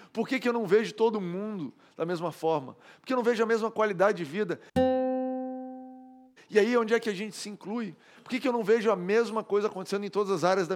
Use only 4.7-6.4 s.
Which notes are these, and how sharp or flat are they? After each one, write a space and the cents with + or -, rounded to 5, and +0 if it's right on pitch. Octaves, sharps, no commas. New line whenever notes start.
C4 -25